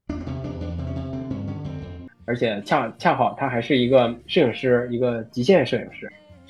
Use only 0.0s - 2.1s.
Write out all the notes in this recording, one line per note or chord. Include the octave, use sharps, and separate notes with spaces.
E2 D4
C4
C3 C#4
E2 D4
E2 D4
C3 C4
C#4
C3
D3 C4
G2 C#4
D3 C#4
F2 C4
F2